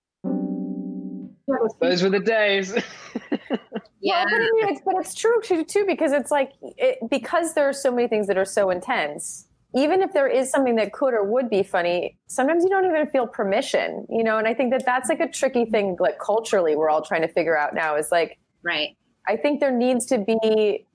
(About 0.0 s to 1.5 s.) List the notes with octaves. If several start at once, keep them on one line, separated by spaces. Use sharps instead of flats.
F#3 G3 B3 C4 D4 G4